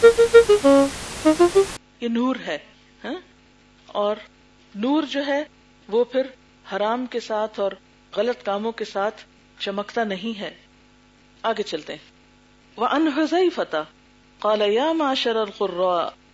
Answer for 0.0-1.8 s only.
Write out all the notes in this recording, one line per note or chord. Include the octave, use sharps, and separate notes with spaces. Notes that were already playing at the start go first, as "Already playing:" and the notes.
A#4
A#4
A#4
G#4
C#4
D#4
F4
G4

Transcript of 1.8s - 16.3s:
یہ نور ہے ہاں؟ اور نور جو ہے، وہ پھر حرام کے ساتھ اور غلط کاموں کے ساتھ چمکتا نہیں ہے۔ آگے چلتے ہیں۔ وہ انحضی فتح قال یا معاشر القراء